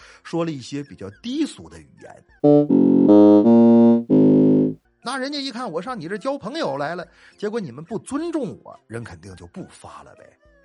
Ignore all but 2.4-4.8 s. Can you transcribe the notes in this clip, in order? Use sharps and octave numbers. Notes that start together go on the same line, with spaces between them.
D3
F#1
G#2
A#2
G#1